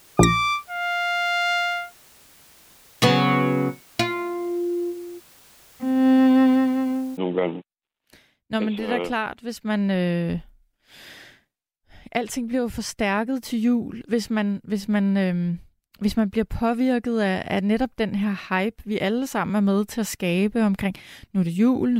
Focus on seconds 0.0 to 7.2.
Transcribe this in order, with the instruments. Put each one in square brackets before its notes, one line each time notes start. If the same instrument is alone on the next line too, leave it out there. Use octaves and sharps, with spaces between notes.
[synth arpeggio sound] A#1 A#6 [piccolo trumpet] D6
[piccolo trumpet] F5
[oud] C#3 F#3 B3
F4
[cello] C4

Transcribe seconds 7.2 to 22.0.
nogle gange. Nå, men Altså- det er da klart, hvis man... Øh... Alting bliver jo forstærket til jul, hvis man, hvis man, øh... hvis man bliver påvirket af, af netop den her hype, vi alle sammen er med til at skabe omkring, nu er det jul, nu